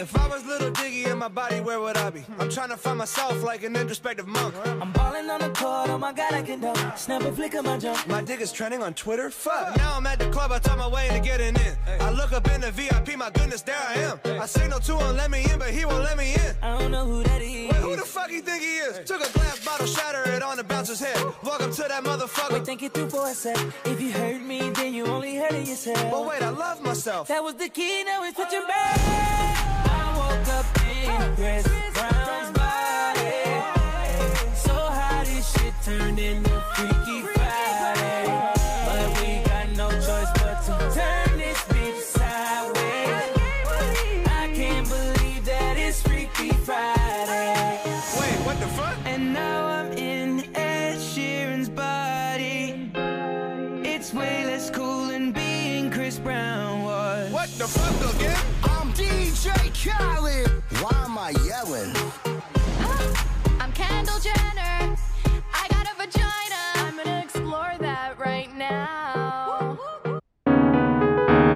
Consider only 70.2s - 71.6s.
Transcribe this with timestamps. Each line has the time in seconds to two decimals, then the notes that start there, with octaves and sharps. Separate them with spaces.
70.46 D#2 C#3 B3 C#4 D#4 C#5
70.74 B3 B4
71.01 G#4
71.17 B4
71.28 D#2 C#3 B3 D#4 G#4